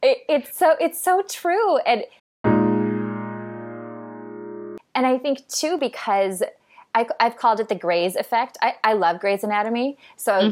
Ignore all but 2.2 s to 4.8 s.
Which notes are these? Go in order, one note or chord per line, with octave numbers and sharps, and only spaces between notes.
A#2 G#3 D#4 G#4